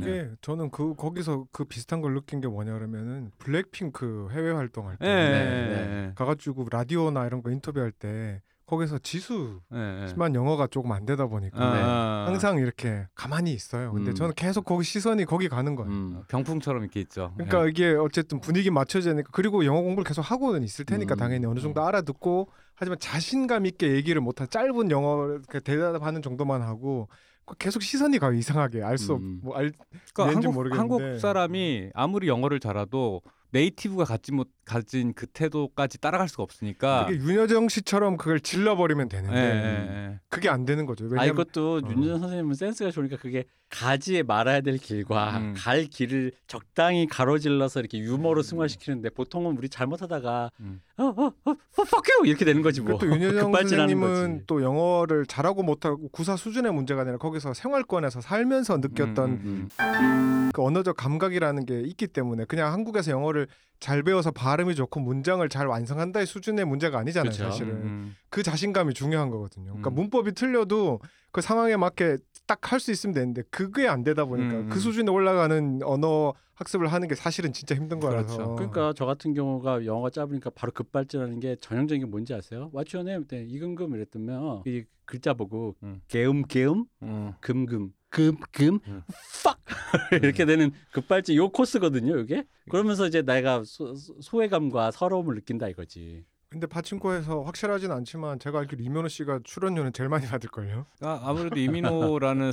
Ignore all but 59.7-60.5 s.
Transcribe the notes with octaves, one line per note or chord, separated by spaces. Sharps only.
A3 G5 G6
A5 A6
C3